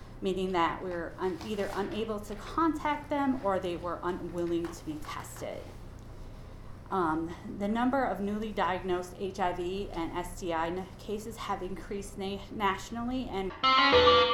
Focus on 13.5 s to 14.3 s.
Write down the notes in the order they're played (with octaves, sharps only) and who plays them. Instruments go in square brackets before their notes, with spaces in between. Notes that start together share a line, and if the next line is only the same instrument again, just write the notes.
[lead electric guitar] C4
C#4
[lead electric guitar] D4 [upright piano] B4
[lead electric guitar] A#3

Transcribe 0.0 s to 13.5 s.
meaning that we're un- either unable to contact them or they were unwilling to be tested. Um, the number of newly diagnosed HIV and STI cases have increased na- nationally, and